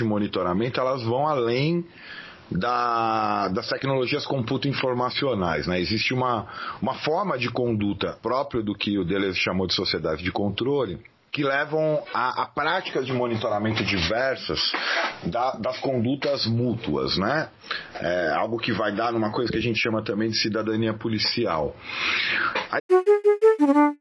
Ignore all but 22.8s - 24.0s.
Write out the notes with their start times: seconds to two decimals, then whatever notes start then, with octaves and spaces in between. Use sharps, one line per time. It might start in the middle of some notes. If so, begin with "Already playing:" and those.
22.90 F#4
23.07 G#4
23.24 G#4
23.42 A4
23.59 D4
23.67 C#4
23.74 D4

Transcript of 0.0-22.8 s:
monitoramento, elas vão além da, das tecnologias computo-informacionais. Né? Existe uma, uma forma de conduta própria do que o Deleuze chamou de sociedade de controle, que levam a, a práticas de monitoramento diversas da, das condutas mútuas, né? É algo que vai dar numa coisa que a gente chama também de cidadania policial. A